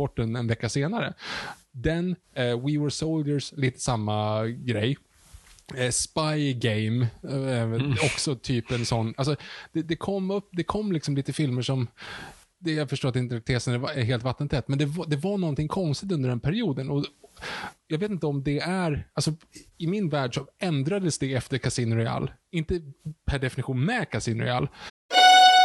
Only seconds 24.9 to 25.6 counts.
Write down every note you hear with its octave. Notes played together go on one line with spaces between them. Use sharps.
F#5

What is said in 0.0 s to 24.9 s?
bort den en vecka senare. Den, eh, We Were Soldiers, lite samma grej. Eh, Spy Game, eh, mm. också typ en sån. Alltså, det, det, kom upp, det kom liksom lite filmer som det, jag förstår att inte tesen är helt vattentät, men det var, det var någonting konstigt under den perioden. Och jag vet inte om det är, alltså i min värld så ändrades det efter Casino Real. Inte per definition med Casino Real,